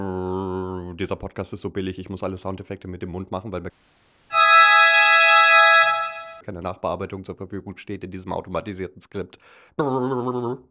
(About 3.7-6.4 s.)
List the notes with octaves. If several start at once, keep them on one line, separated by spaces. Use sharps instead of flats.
E5 G#5 D#6 E6